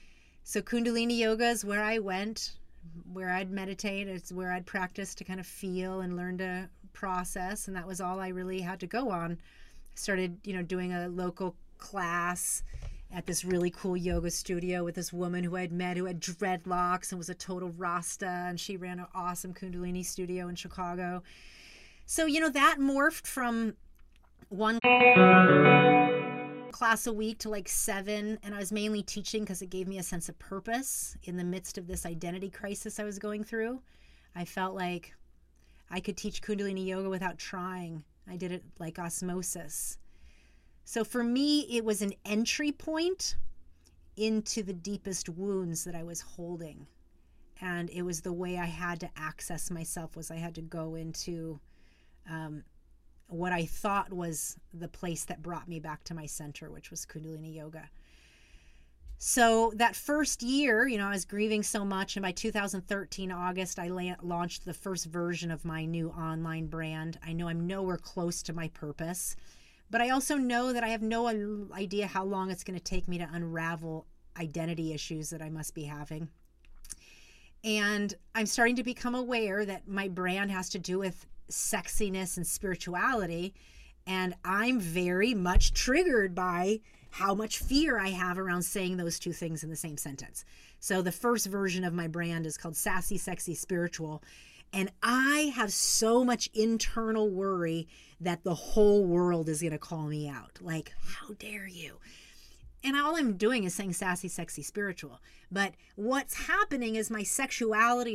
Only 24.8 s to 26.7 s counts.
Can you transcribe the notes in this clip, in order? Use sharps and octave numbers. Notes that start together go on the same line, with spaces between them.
B3
B3
F#3
F#3
D3
B3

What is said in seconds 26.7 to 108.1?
class a week to like seven. And I was mainly teaching because it gave me a sense of purpose in the midst of this identity crisis I was going through. I felt like I could teach Kundalini yoga without trying. I did it like osmosis. So for me, it was an entry point into the deepest wounds that I was holding. And it was the way I had to access myself was I had to go into um, what I thought was the place that brought me back to my center, which was Kundalini Yoga. So that first year, you know, I was grieving so much. And by 2013, August, I la- launched the first version of my new online brand. I know I'm nowhere close to my purpose, but I also know that I have no idea how long it's going to take me to unravel identity issues that I must be having. And I'm starting to become aware that my brand has to do with sexiness and spirituality. And I'm very much triggered by how much fear I have around saying those two things in the same sentence. So the first version of my brand is called Sassy, Sexy, Spiritual. And I have so much internal worry that the whole world is going to call me out. Like, how dare you? And all I'm doing is saying sassy, sexy, spiritual. But what's happening is my sexuality